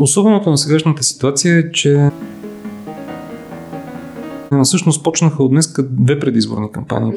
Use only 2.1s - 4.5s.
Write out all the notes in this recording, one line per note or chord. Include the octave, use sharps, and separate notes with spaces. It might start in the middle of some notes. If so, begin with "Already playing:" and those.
Already playing: E3 C#4 E4
G#2
G#3
G#2
D#3 D#4
C#4
E2 B3 D#4
A#3
E2
D#3 C#4
B3
E2
C#4
A#3 C#4
D#4
C#4